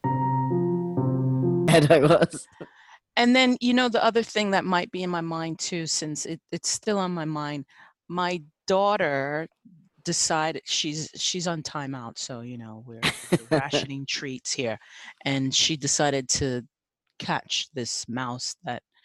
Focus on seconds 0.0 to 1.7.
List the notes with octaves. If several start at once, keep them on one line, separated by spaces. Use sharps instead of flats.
C3 A#5
F3
C3
F3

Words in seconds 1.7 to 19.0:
scared I was. And then you know the other thing that might be in my mind too, since it, it's still on my mind. My daughter decided she's she's on timeout, so you know we're, we're rationing treats here, and she decided to catch this mouse that